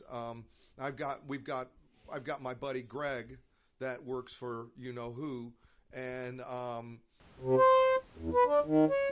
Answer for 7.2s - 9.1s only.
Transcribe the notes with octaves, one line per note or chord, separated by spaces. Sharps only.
C3
C5
E2
B4
D4
D#3
C#5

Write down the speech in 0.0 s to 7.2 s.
Um, I've got we've got I've got my buddy Greg that works for you know who, and um,